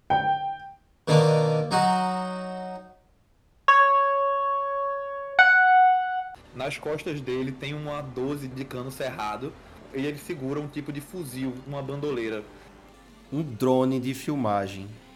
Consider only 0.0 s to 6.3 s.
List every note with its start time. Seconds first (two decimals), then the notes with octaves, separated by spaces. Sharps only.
0.10 G5
1.08 B2 D#3 A#3 D4
1.71 F#3 D#4 F#4
3.68 C#5
5.39 F#5